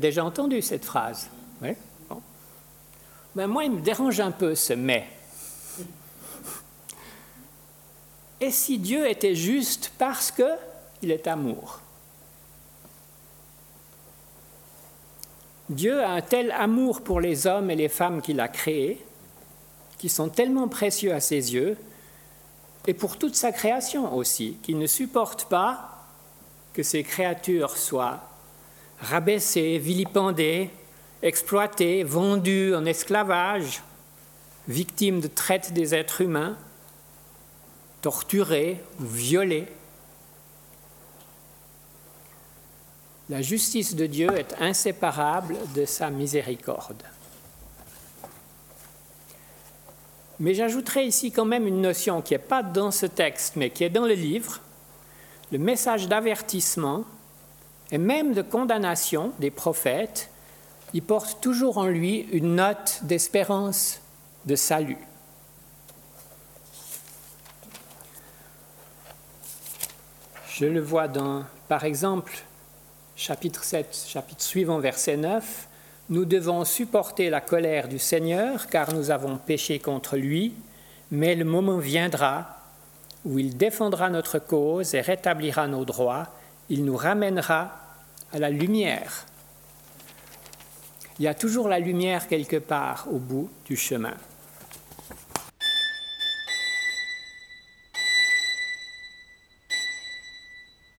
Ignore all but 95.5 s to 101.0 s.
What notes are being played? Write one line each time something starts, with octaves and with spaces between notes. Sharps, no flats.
A6
A6
B6
B6
B6